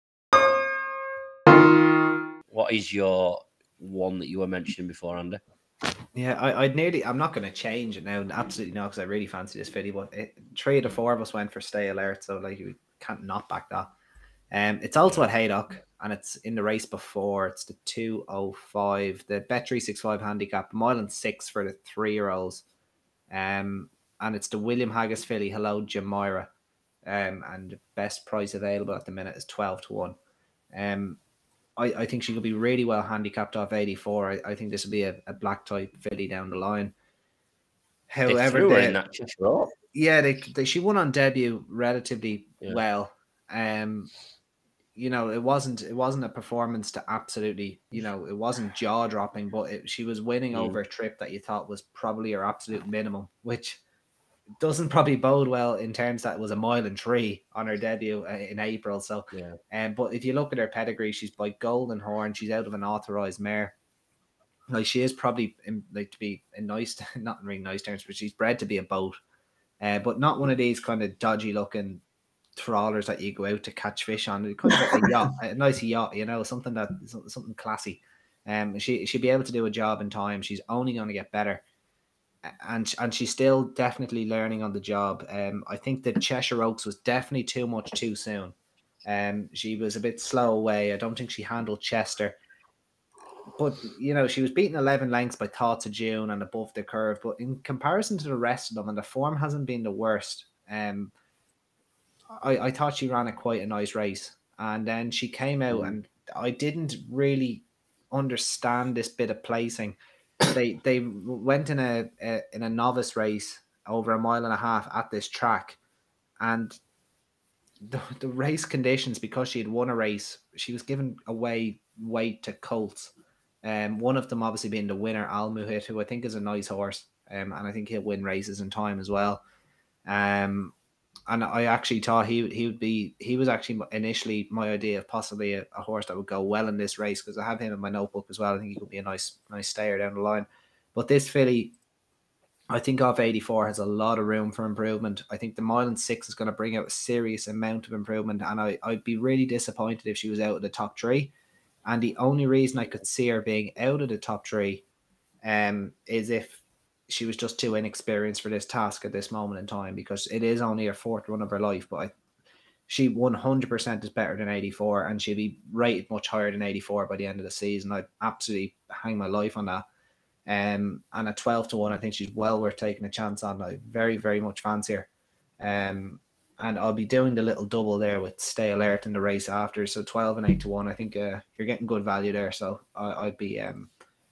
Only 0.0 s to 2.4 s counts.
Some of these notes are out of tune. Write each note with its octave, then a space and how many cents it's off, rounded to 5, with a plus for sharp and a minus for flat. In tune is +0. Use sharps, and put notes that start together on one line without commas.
C5 +45 D#6 -30
D#3 +20 F4 +5 C6 +0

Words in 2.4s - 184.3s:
What is your one that you were mentioning before, Andy? Yeah, I, I'd nearly. I'm not going to change it now. Absolutely not, because I really fancy this filly. But it, three of the four of us went for stay alert, so like you can't not back that. Um, it's also at Haydock, and it's in the race before. It's the two oh five, the Bet three six five handicap, a mile and six for the three year olds. Um, and it's the William Haggas filly. Hello, Jamira. Um, and the best price available at the minute is twelve to one. Um, I, I think she could be really well handicapped off 84. I, I think this will be a, a black type filly down the line. They However, they- that yeah, they, they she won on debut relatively Yeah. well. Um, you know, it wasn't it wasn't a performance to absolutely, you know, it wasn't jaw dropping, but it, she was winning Mm. over a trip that you thought was probably her absolute minimum, which doesn't probably bode well in terms that it was a mile and three on her debut uh, in April. So, Yeah. um, but if you look at her pedigree, she's by Golden Horn. She's out of an authorized mare. Like she is probably in, like to be in nice, not in really nice terms, but she's bred to be a boat. Uh, but not one of these kind of dodgy looking trawlers that you go out to catch fish on. It kind of a yacht, a nice yacht, you know, something that something classy. Um, she she'll be able to do a job in time. She's only going to get better, and and she's still definitely learning on the job. Um, I think the Cheshire Oaks was definitely too much too soon. Um, she was a bit slow away. I don't think she handled Chester. But you know, she was beaten eleven lengths by Thoughts of June and above the curve. But in comparison to the rest of them, and the form hasn't been the worst. Um, I, I thought she ran a quite a nice race, and then she came out, and I didn't really understand this bit of placing. They they went in a, a in a novice race over a mile and a half at this track, and the, the race conditions because she had won a race, she was given away weight to Colts. Um, one of them obviously being the winner, Almuhit, who I think is a nice horse, um, and I think he'll win races in time as well. Um, and I actually thought he he would be he was actually initially my idea of possibly a, a horse that would go well in this race because I have him in my notebook as well. I think he could be a nice nice stayer down the line. But this filly, I think off 84 has a lot of room for improvement. I think the mile and six is going to bring out a serious amount of improvement, and I, I'd be really disappointed if she was out of the top three. And the only reason I could see her being out of the top three um, is if she was just too inexperienced for this task at this moment in time because it is only her fourth run of her life. But I, she 100% is better than 84 and she'll be rated much higher than 84 by the end of the season. I'd absolutely hang my life on that. Um, and at 12 to 1, I think she's well worth taking a chance on. I very, very much fancy her. Um, and I'll be doing the little double there with stay alert in the race after. So 12 and 8 to 1. I think uh, you're getting good value there. So I, I'd be, um,